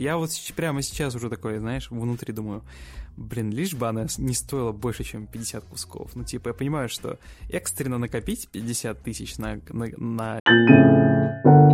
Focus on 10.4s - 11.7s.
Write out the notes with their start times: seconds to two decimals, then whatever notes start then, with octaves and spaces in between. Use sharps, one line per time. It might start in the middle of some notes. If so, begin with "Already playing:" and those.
10.46 A#2 G6 A6 F#7
10.67 F2 A2 C#3 D#7
11.44 G1 D3 A#4 F#5